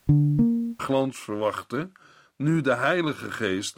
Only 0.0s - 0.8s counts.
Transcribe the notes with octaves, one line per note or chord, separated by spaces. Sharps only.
D3
A#3